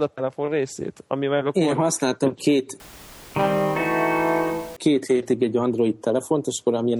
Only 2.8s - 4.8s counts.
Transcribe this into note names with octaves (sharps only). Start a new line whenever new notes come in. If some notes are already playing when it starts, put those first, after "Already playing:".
D#3 G3 C4
E3 A3 D#4 F#4